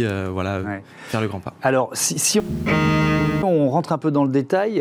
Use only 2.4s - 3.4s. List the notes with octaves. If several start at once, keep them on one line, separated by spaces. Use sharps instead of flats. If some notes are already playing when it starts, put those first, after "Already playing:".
Already playing: F3 G#3
D#2
D#3 G#3
D#2
G#3
D3